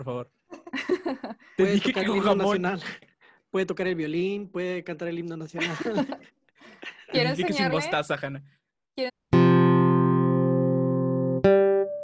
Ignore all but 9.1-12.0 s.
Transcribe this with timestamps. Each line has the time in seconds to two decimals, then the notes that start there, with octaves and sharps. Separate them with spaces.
9.33 C3 F3
11.44 G3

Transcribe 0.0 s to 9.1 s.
favor. Te Puede dije tocar que el con jamón. nacional. Puede tocar el violín, puede cantar el himno nacional. Te Quiero que sin enseñarle- mostaza, Hanna. Quiero